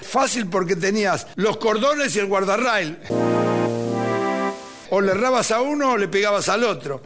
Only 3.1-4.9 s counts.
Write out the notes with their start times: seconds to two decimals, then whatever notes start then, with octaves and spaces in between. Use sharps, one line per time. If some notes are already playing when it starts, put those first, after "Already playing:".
Already playing: A#2 F3 G#3 C4 D#4
3.82 G3 C4 E4 G4